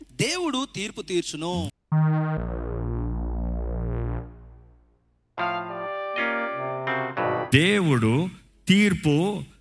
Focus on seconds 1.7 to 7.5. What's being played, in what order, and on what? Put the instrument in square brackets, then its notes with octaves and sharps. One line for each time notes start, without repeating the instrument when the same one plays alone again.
[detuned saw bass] D#3
A#1
[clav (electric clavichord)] A2 F3 [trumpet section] F5
[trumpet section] G4 D5
[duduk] A#3 [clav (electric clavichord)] C#4 F4 D#5
[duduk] C3
[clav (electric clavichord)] C#3 C4 [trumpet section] F#4 A#4 C5
[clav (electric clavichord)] G#1 G2 F#3 [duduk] B2 [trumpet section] D5 G5 B5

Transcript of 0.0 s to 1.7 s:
దేవుడు తీర్పు తీర్చును.